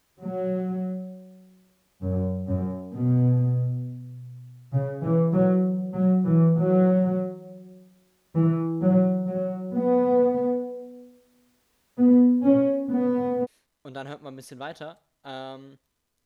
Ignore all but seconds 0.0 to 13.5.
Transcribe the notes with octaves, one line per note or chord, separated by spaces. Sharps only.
F#3
F#2
F#2
B2
C#3
E3
F#3
F#3
E3
F#3
E3
F#3
F#3
B3
B3
C#4
B3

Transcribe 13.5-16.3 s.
Und dann hört man ein bisschen weiter. Ähm,